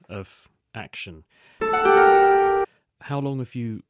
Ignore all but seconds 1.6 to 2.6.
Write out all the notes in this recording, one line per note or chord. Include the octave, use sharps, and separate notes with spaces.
A4
F#5
G4
A#4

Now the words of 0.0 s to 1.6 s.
of action?